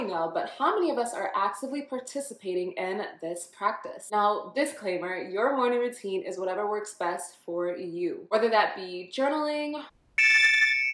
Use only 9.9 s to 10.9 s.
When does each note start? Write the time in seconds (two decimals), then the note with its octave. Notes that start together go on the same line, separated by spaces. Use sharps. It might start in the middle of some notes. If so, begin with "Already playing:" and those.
10.18 A6 C#7 D7 E7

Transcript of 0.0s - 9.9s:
know, but how many of us are actively participating in this practice? Now, disclaimer your morning routine is whatever works best for you, whether that be journaling,